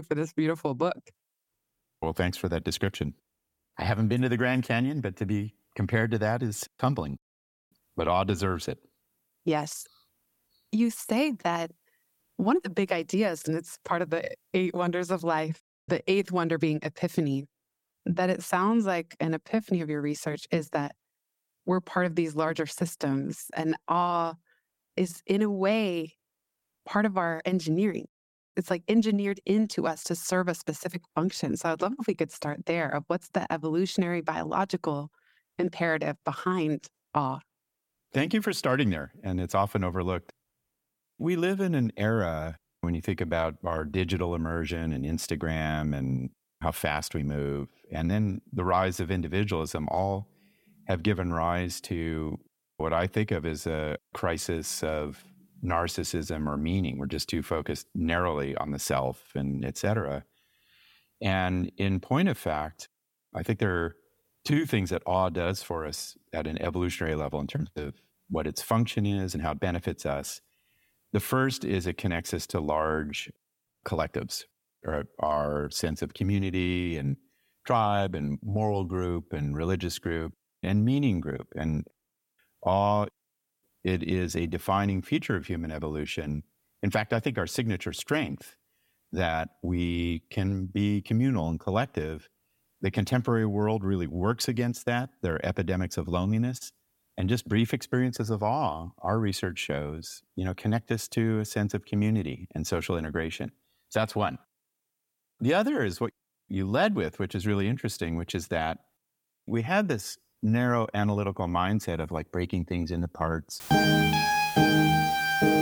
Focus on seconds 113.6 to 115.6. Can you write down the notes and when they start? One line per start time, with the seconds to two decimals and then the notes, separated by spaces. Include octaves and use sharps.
113.71 D#2 D#3 G#3 G5
114.13 G#5
114.56 D#2 D#3 G#3 G5
115.42 D#3 G#3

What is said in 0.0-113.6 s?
for this beautiful book. Well, thanks for that description. I haven't been to the Grand Canyon, but to be compared to that is tumbling. But awe deserves it. Yes. You say that one of the big ideas, and it's part of the eight wonders of life, the eighth wonder being epiphany, that it sounds like an epiphany of your research is that we're part of these larger systems, and awe is, in a way, part of our engineering. It's like engineered into us to serve a specific function. So I'd love if we could start there of what's the evolutionary biological imperative behind awe. Thank you for starting there. And it's often overlooked. We live in an era when you think about our digital immersion and Instagram and how fast we move, and then the rise of individualism, all have given rise to what I think of as a crisis of narcissism or meaning. We're just too focused narrowly on the self and et cetera. And in point of fact, I think there are two things that awe does for us at an evolutionary level in terms of what its function is and how it benefits us. The first is it connects us to large collectives, or our sense of community and tribe and moral group and religious group and meaning group. And awe it is a defining feature of human evolution. In fact, I think our signature strength that we can be communal and collective. The contemporary world really works against that. There are epidemics of loneliness and just brief experiences of awe. Our research shows, you know, connect us to a sense of community and social integration. So that's one. The other is what you led with, which is really interesting, which is that we had this narrow analytical mindset of like breaking things into parts